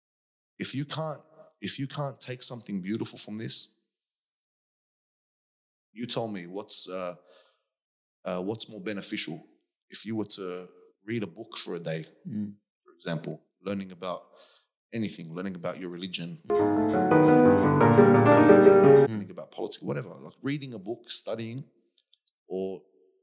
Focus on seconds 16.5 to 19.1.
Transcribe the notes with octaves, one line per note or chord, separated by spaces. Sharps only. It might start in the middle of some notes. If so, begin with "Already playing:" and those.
Already playing: G#3 F4
G#2
A3
F#3
D#3 B4
B3 B4
G2
D3
A#2 A#4
G3
A#2
D4
A#3
D#4
G3
G3
C#3